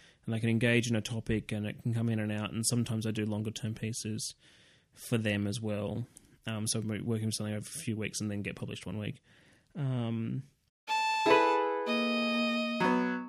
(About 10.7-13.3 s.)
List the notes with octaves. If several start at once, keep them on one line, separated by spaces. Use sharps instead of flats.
A5
E4 G#4 A4 B4 B5
A#3 D#5
F#3 B3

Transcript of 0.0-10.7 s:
and they can engage in a topic, and it can come in and out. And sometimes I do longer term pieces for them as well. Um, so I'm working something over a few weeks and then get published one week. Um,